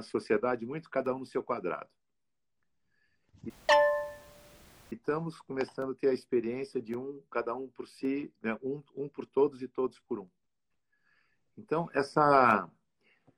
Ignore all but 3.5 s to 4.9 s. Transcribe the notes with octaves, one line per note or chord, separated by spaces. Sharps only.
D5 A5 C6 A6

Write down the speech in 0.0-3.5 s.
sociedade muito cada um no seu quadrado e